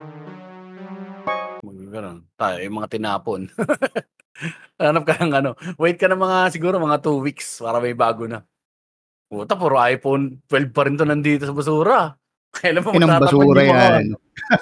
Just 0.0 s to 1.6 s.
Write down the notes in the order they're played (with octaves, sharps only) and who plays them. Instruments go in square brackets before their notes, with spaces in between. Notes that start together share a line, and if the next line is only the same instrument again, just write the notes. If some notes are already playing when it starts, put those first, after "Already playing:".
Already playing: [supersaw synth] D3 D#3
F#3
G3
[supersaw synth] F#3 [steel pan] C5 D#5 G#5 C#6